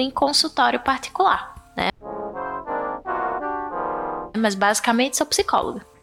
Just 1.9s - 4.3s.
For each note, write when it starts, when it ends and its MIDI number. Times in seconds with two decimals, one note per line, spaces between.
2.02 2.28 45
2.02 2.28 49
2.02 2.28 53
2.02 2.28 56
2.34 2.57 49
2.34 2.57 54
2.34 2.57 64
2.34 2.57 72
2.65 2.94 51
2.65 2.94 56
2.65 2.94 58
2.65 2.94 60
2.65 2.94 62
3.06 3.37 36
3.06 3.37 47
3.06 3.37 58
3.06 3.37 65
3.06 3.37 66
3.39 3.67 62
3.39 3.67 66
3.39 3.67 67
3.70 4.24 51
3.70 4.24 53
3.70 4.24 55
3.70 4.24 59
3.70 4.24 68
3.70 4.24 72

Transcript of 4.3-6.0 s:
Mas basicamente sou psicóloga.